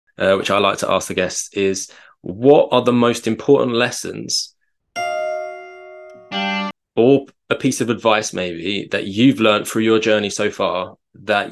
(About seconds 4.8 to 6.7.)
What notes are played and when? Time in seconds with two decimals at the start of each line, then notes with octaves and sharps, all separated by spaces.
4.96 F#4 D#5 F5
6.32 G3 D4 F5 G5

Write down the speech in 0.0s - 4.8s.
uh, which I like to ask the guests, is what are the most important lessons